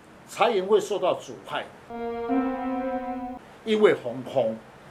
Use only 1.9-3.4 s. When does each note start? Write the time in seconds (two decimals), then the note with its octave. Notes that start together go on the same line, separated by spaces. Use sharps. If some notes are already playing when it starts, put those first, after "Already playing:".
Already playing: A#3
2.29 B3 C4
2.75 C4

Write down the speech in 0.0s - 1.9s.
财源会受到阻碍，